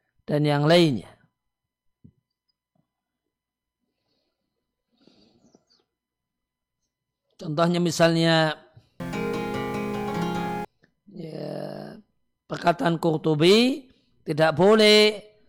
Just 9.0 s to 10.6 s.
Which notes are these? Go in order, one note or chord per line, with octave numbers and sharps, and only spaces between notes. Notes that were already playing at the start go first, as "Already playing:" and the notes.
Already playing: C3 F3 C5
G#3 A#4
G#3 F4
C3
G#3
C3 C4
C#4
F3
F4
C3 G#4